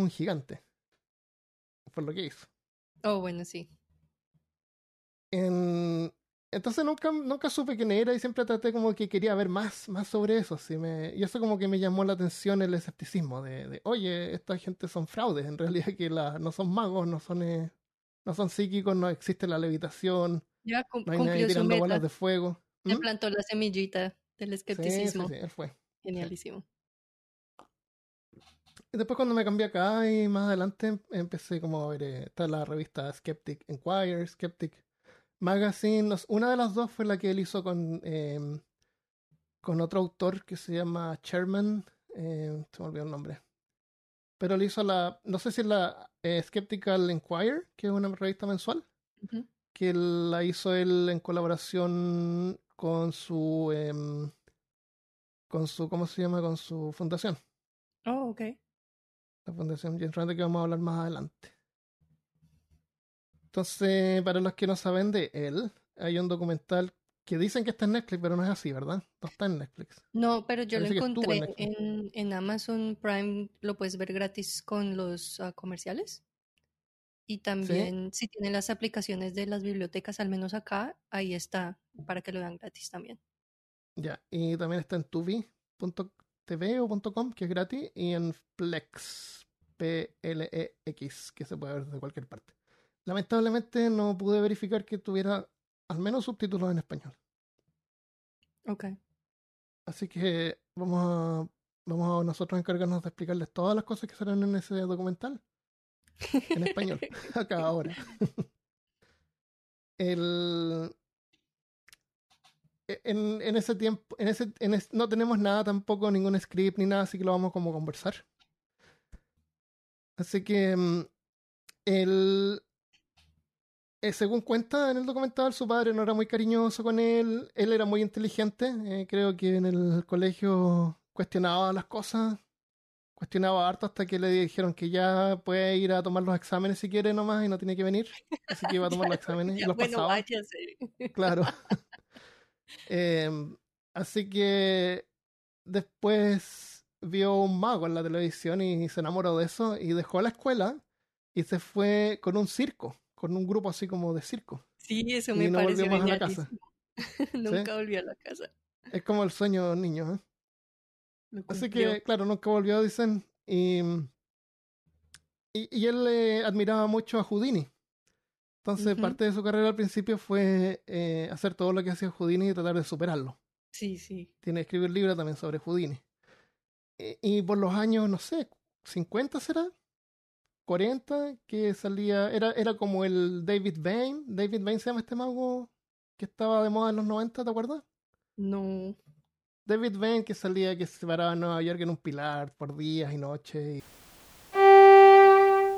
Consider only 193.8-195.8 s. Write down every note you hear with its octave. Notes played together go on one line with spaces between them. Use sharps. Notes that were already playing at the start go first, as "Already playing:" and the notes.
G4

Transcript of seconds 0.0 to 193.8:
un gigante. Por lo que hizo. Oh, bueno, sí. En- Entonces nunca, nunca supe quién era y siempre traté como que quería ver más, más sobre eso. así me... Y eso como que me llamó la atención el escepticismo de, de, oye, esta gente son fraudes, en realidad que la, no son magos, no son, eh, no son psíquicos, no existe la levitación, Ya cum- no hay nadie tirando meta. bolas de fuego. ¿Mm? plantó la semillita del Sí, escepticismo. sí, sí, él fue. Genialísimo. Y después cuando me cambié acá y más adelante em- empecé como a ver, eh, está la revista Skeptic Inquirer, Skeptic Magazine. Una de las dos fue la que él hizo con, em, con otro autor que se llama Sherman, eh, se me olvidó el nombre. Pero él hizo la, no sé si es la eh, Skeptical Inquirer, que es una revista mensual, que la hizo él en colaboración con su, em, con su, ¿cómo se llama? Con su fundación. Oh, ok. La Fundación James Randi que vamos a hablar más adelante. Entonces, para los que no saben de él, hay un documental que dicen que está en Netflix, pero no es así, ¿verdad? No está en Netflix. No, pero yo lo Parece en encontré en, en Amazon Prime, lo puedes ver gratis con los ah, comerciales. Y también, si tienen las aplicaciones de las bibliotecas, al menos acá, ahí está, para que lo vean gratis también. Ya, y también está en tubi.tv o .com, que es gratis, y en Plex, P-L-E-X, que se puede ver desde cualquier parte. Lamentablemente no pude verificar que tuviera al menos subtítulos en español. Ok. Así que vamos a vamos a nosotros encargarnos de explicarles todas las cosas que salen en ese documental. En español, acá ahora. El, en, en, ese tiempo, en ese, en no tenemos nada tampoco, ningún script ni nada, así que lo vamos como a conversar. Así que mm, el, eh, según cuenta en el documental, su padre no era muy cariñoso con él, él era muy inteligente, eh, creo que en el colegio cuestionaba las cosas, cuestionaba harto hasta que le dijeron que ya puede ir a tomar los exámenes si quiere nomás y no tiene que venir, así que iba a tomar los exámenes y los pasaba. Claro. Em, así que después vio un mago en la televisión y se enamoró de eso y dejó la escuela y se fue con un circo, con un grupo así como de circo. Sí, eso me y no volvió más a la casa. nunca volvió a la casa. Es como el sueño de un niño, ¿eh? Así que, claro, nunca volvió, dicen. Y, y, él le admiraba mucho a Houdini. Entonces, parte de su carrera al principio fue eh, hacer todo lo que hacía Houdini y tratar de superarlo. Sí, sí. Tiene que escribir libros también sobre Houdini. Y, y, por los años, no sé, 50 será, 40, que salía, era, era como el David Bain. David Bain se llama este mago que estaba de moda en los 90, ¿te acuerdas? No. David Bain que salía, que se paraba en Nueva York en un pilar por días y noches